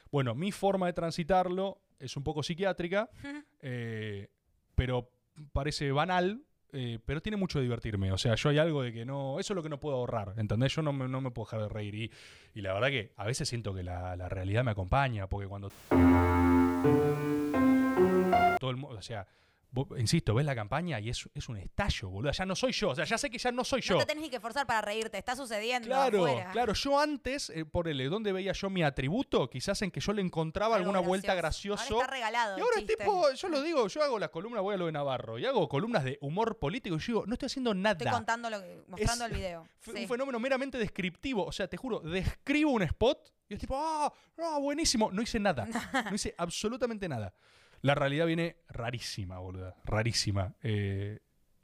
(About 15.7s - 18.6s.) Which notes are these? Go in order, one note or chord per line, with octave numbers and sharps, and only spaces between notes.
F2
D3
C4
F#3
F5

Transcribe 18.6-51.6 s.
todo el mundo. O sea, insisto, ves la campaña y es, es un estallo, boludo. Ya no soy yo. O sea, ya sé que ya no soy yo. No te tenés ni que forzar para reírte, está sucediendo Claro, afuera. claro. Yo antes, eh, por el ¿dónde veía yo mi atributo? Quizás en que yo le encontraba Algo alguna vuelta gracioso. Ahora está regalado Y ahora es tipo, yo lo digo, yo hago las columnas, voy a lo de Navarro, y hago columnas de humor político y yo digo, no estoy haciendo nada. Estoy contando lo que, mostrando Es- el video. Fue Sí. un fenómeno meramente descriptivo. O sea, te juro, describo un spot y es tipo, ah, ah, buenísimo. No hice nada. No hice absolutamente nada. La realidad viene rarísima, boluda. Rarísima. Eh,